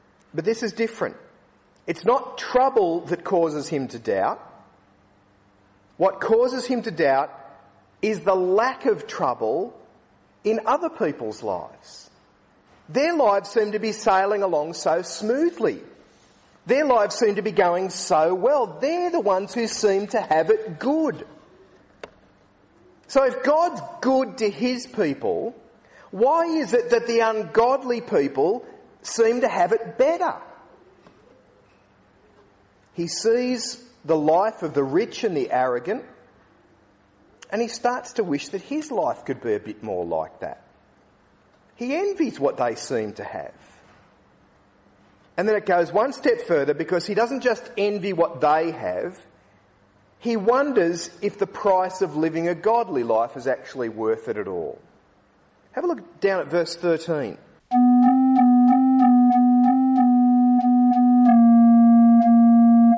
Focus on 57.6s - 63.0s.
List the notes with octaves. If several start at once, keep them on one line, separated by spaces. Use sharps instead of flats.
B3
C4
B3
C4
B3
B3
C4
B3
B3
B3
A#3
A#3